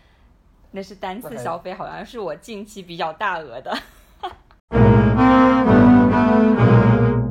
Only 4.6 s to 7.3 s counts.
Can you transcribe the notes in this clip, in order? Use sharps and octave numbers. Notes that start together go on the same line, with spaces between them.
B1 A2 G#3 A#3
A#3 C4
A1 G2 A3 B3
A3 B3
B1 A#2 G#3 A#3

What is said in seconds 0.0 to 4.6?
那是单次消费，好像是我近期比较大额的。